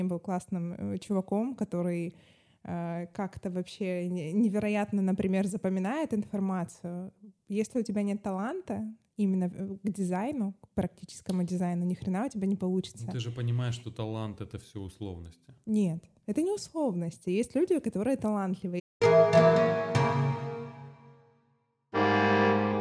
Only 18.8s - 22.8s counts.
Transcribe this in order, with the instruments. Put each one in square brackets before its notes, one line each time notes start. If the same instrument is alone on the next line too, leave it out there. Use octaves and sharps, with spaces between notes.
[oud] E3 G#4 A#4
E3 F#3 A#3
C#4
C#3 A#3
[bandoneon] G#2 [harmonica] G3 A#3